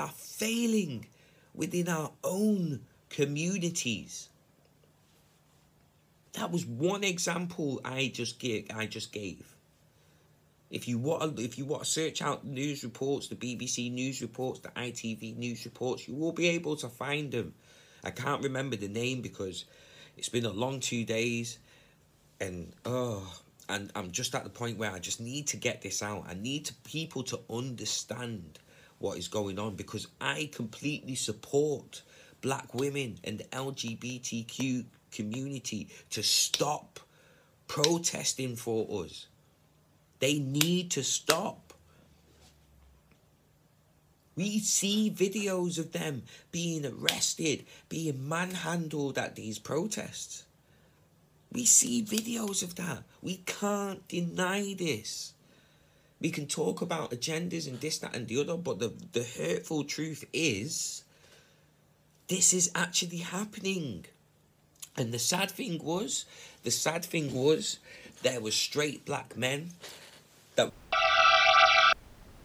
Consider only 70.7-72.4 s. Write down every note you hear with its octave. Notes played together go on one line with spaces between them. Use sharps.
E5 F#5 G5 D6 E6 F6